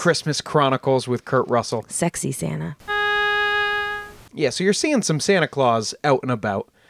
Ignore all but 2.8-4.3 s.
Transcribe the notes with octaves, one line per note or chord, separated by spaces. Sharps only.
G#4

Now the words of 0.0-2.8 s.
Christmas Chronicles with Kurt Russell. Sexy Santa.